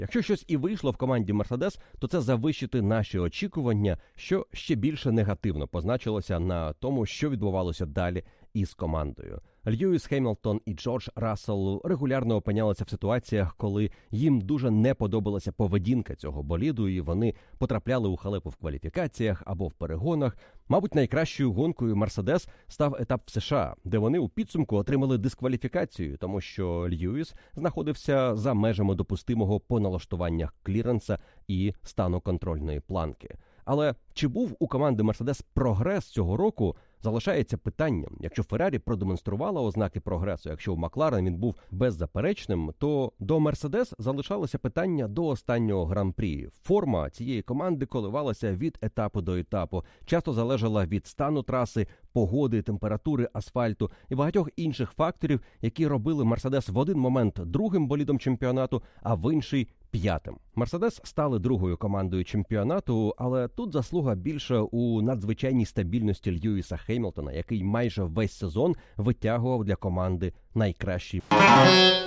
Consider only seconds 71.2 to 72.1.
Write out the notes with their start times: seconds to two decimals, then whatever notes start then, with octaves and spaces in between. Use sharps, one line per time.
71.31 G#2
71.39 G3
71.47 A#2
71.55 C3
71.63 F#3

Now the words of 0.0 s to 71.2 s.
Якщо щось і вийшло в команді Мерседес, то це завищити наші очікування, що ще більше негативно позначилося на тому, що відбувалося далі із командою. Льюіс Хемілтон і Джордж Рассел регулярно опинялися в ситуаціях, коли їм дуже не подобалася поведінка цього боліду, і вони потрапляли у халепу в кваліфікаціях або в перегонах. Мабуть, найкращою гонкою Мерседес став етап в США, де вони у підсумку отримали дискваліфікацію, тому що Льюіс знаходився за межами допустимого по налаштуваннях кліренса і стану контрольної планки. Але чи був у команди Мерседес прогрес цього року? Залишається питанням. Якщо Феррарі продемонструвала ознаки прогресу, якщо у Макларен він був беззаперечним, то до Мерседес залишалося питання до останнього гран-прі. Форма цієї команди коливалася від етапу до етапу, часто залежала від стану траси, погоди, температури асфальту і багатьох інших факторів, які робили Мерседес в один момент другим болідом чемпіонату, а в інший п'ятим. Мерседес стали другою командою чемпіонату, але тут заслуга більше у надзвичайній стабільності Льюіса Хемілтона, який майже весь сезон витягував для команди найкращий